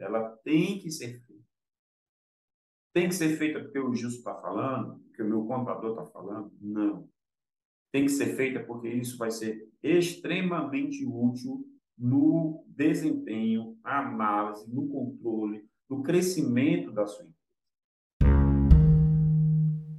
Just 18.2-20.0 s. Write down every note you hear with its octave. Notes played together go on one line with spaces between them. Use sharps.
C#2
D#3